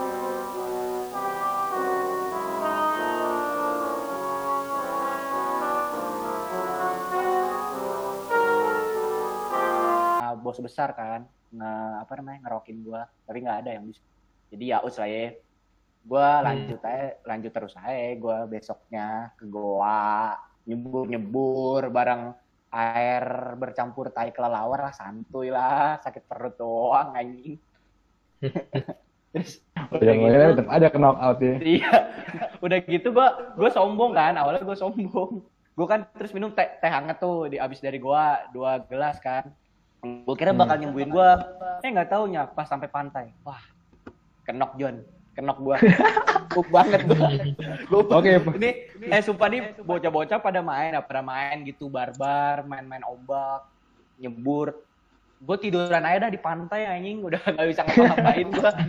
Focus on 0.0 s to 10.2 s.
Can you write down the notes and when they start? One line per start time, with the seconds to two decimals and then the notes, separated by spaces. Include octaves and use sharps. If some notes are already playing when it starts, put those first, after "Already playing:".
Already playing: B2 G3 C4
0.52 B2 F#3 B3
1.11 C3 E3 G3 B3 G4
1.71 F#2 D#3 G3 C4 F#4
2.31 F#2 C#3 E3 G#3 E4
2.61 D#4
2.91 A#2 F3 A3
3.21 D4
3.51 A2 F3 A#3
3.81 C#4
4.10 F#2 C#3 F#3
4.71 A2 E3 G3 C4
5.01 C#4
5.30 E2 B2 F#3 B3
5.60 D4
5.90 G#2 F3 A#3
6.21 E4
6.50 F2 D3 F#3
6.80 F#4
7.10 B2 G3 C4 F#4
7.40 G#4
7.70 C3 E3 G3
8.30 G#2 D#3 F#3 A#4
8.60 A4
8.90 B2 G3 B3
9.19 G#4
9.49 A#2 F3 G#3 C4 G4
9.80 F4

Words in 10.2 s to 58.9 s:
bos besar kan nge apa namanya ngerokin gue tapi nggak ada yang bisa. Jadi ya us lah ya. Gue lanjut aja lanjut terus aja. Gue besoknya ke goa nyebur nyebur bareng air bercampur tai kelelawar lah santuy lah. Sakit perut doang anjing. Terus udah gitu tetap ada knock out ya. iya. Udah gitu gua gua sombong kan awalnya gua sombong. Gua kan terus minum teh teh hangat tuh di abis dari gua dua gelas kan gua kira bakal nyembuhin gua. Eh nggak taunya pas sampai pantai. Wah kenok John. Kenok gua. Buk banget gua. Gua- Oke. ini eh sumpah nih bocah-bocah pada main pada main gitu. Barbar main-main ombak nyebur gue tiduran aja dah di pantai anjing udah gak bisa ngapa-ngapain gue